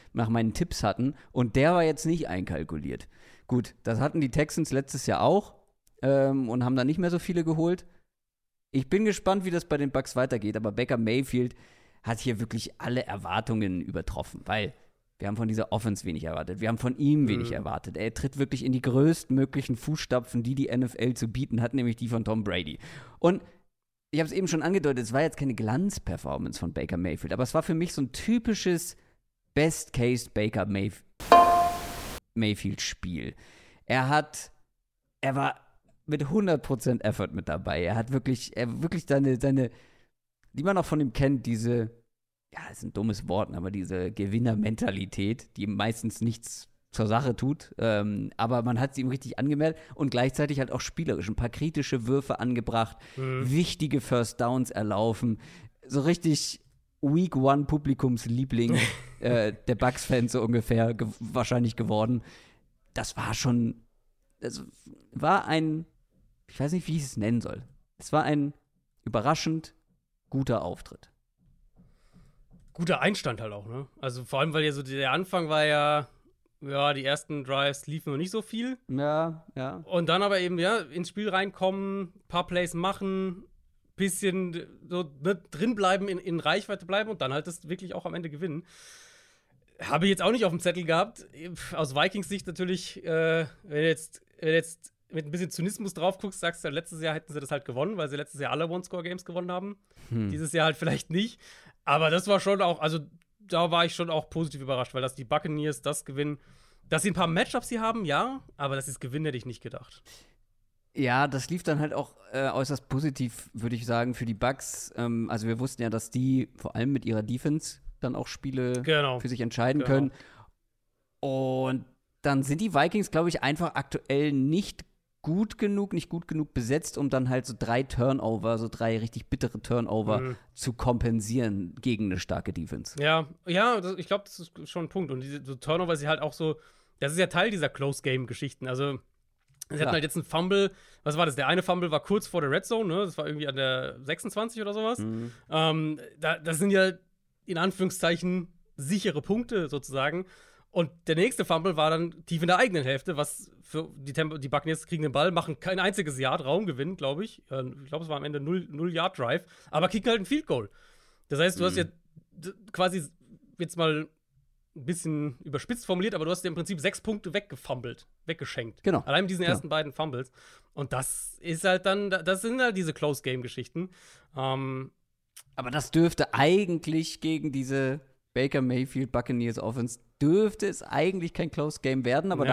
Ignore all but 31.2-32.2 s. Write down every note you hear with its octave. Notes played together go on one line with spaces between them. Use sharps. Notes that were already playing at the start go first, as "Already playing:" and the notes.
F4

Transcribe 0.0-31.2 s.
nach meinen Tipps hatten. Und der war jetzt nicht einkalkuliert. Gut, das hatten die Texans letztes Jahr auch ähm, und haben da nicht mehr so viele geholt. Ich bin gespannt, wie das bei den Bucks weitergeht, aber Baker Mayfield hat hier wirklich alle Erwartungen übertroffen, weil wir haben von dieser Offense wenig erwartet. Wir haben von ihm wenig mhm. erwartet. Er tritt wirklich in die größtmöglichen Fußstapfen, die die NFL zu bieten hat, nämlich die von Tom Brady. Und ich habe es eben schon angedeutet, es war jetzt keine Glanzperformance von Baker Mayfield, aber es war für mich so ein typisches Best-Case Baker Mayf